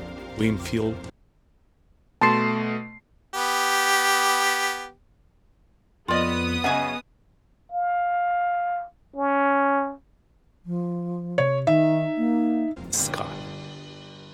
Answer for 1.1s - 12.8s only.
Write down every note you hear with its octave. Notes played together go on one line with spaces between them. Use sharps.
B2 A3 A5 C6 C7
B3 G4
F2 B3 F4 D5 D#5 D#6
F#2 C#3 D#5 F#5 G#5
F5
C#4
F3
C3 C#5
D#3 D#4 E5
A#3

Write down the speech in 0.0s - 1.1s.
Winfield